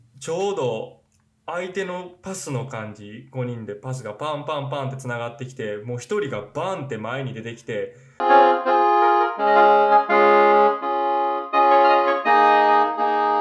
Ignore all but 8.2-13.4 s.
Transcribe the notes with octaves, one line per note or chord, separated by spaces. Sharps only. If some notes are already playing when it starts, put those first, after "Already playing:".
Already playing: C4 F4 G#4
C#4 C#5
C4 F4 G#4 C5
A#4
A#4
G#3 C#4 G#4
D#5
F4 F5
G#4 G#5
G#3 C#4 F4 G#4 F5
C#4 F4 G#4
C#4 F4 G#4 D#5 D#6
C#5 C#6
F6
D#5 D#6
C#5 C#6
A#3 D#4 G#4 D#5 D#6
A#3 D#4 G#4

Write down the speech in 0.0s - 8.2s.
ちょうど、相手のパスの感じ、5人でパスがパンパンパンって繋がってきて、もう一人がバンって前に出てきて、